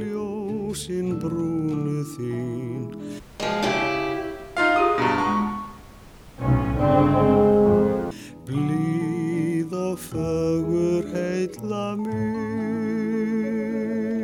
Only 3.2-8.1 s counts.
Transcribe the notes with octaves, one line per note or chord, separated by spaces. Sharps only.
F3 G#3
C#3 E4 G4
D#4 F4 F5
F4 G4 G#4 D#6
G2 B2 D4 A#5
G#3 A5 C#6
B1 A2 C#4
G1 C#3 C4 D4
G#3
F2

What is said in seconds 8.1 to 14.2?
blíð og fögur heitla mig